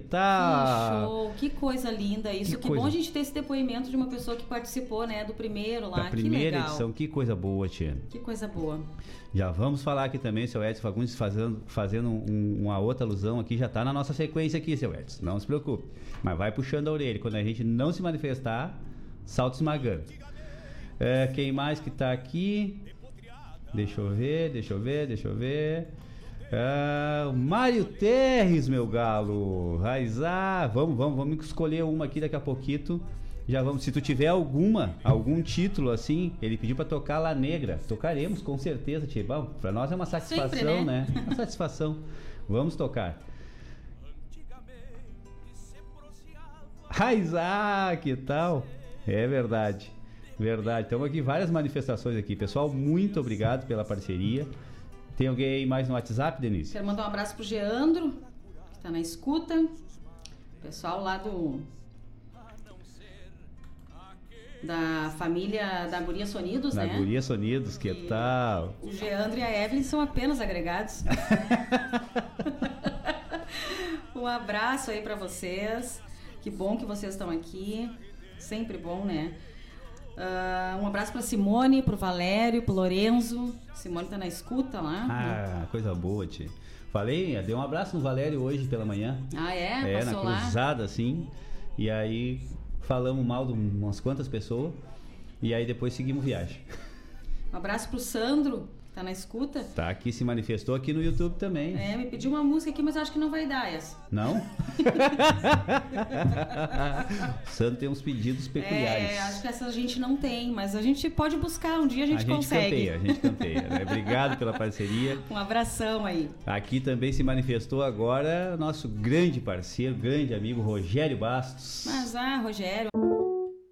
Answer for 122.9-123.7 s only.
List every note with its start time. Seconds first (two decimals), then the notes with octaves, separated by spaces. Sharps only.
122.94 A3
123.02 F4
123.11 A4
123.19 F#4